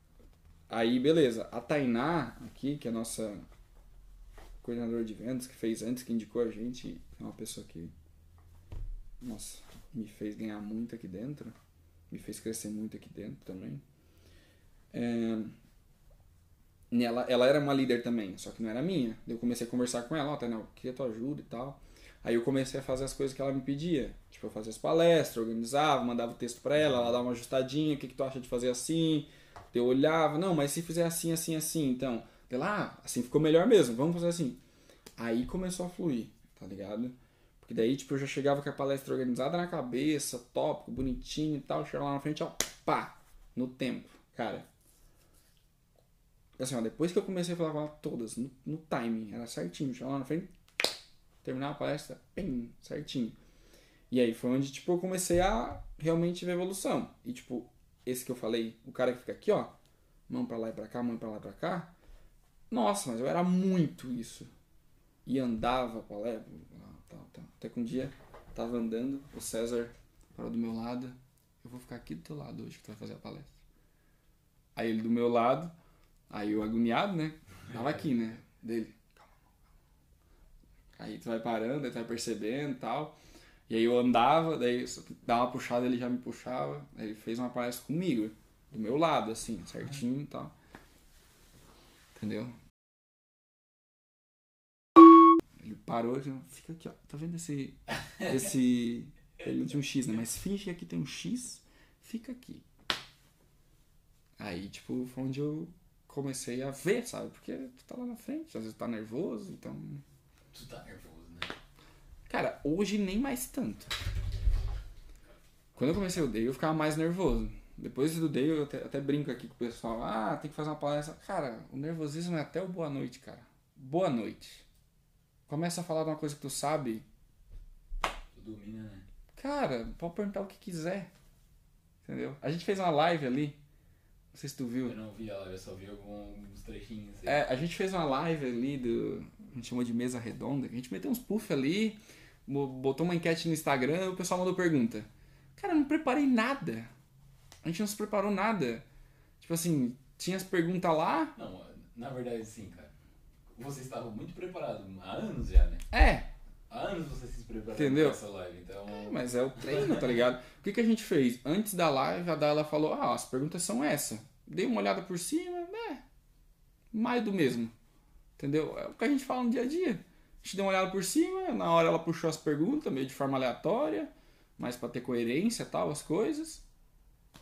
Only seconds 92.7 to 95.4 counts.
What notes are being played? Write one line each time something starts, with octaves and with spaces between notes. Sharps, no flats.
E4 C#6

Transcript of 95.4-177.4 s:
Ele parou e disse, fica aqui, ó. Tá vendo esse. Esse. Tinha um X, né? Mas finge que aqui tem um X, fica aqui. Aí, tipo, foi onde eu comecei a ver, sabe? Porque tu tá lá na frente, às vezes tá nervoso, então. Tu tá nervoso, né? Cara, hoje nem mais tanto. Quando eu comecei o Day, eu ficava mais nervoso. Depois do Day, eu até, até brinco aqui com o pessoal. Ah, tem que fazer uma palestra. Cara, o nervosismo é até o boa noite, cara. Boa noite. Começa a falar de uma coisa que tu sabe. Tu domina, né? Cara, pode perguntar o que quiser. Entendeu? A gente fez uma live ali. Não sei se tu viu. Eu não vi ela, eu só vi alguns trechinhos. aí. É, a gente fez uma live ali do. A gente chamou de mesa redonda. A gente meteu uns puff ali, botou uma enquete no Instagram e o pessoal mandou pergunta. Cara, eu não preparei nada. A gente não se preparou nada. Tipo assim, tinha as perguntas lá. Não, na verdade sim, cara. Você estava muito preparado há anos já, né? É, Há anos você se preparou Entendeu? pra essa live, então. mas é o treino, tá ligado? O que, que a gente fez? Antes da live, a Dala falou: Ah, as perguntas são essa. Dei uma olhada por cima, né? Mais do mesmo. Entendeu? É o que a gente fala no dia a dia. A gente deu uma olhada por cima, na hora ela puxou as perguntas, meio de forma aleatória, mas pra ter coerência tal, as coisas.